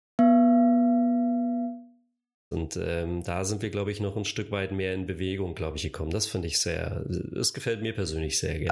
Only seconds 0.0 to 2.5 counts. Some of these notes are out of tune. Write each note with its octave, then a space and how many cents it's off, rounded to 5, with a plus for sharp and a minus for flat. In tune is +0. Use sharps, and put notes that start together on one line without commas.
B3 -25 F5 -45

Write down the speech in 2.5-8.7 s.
Und ähm, da sind wir, glaube ich, noch ein Stück weit mehr in Bewegung, glaube ich, gekommen. Das finde ich sehr, das gefällt mir persönlich sehr gerne.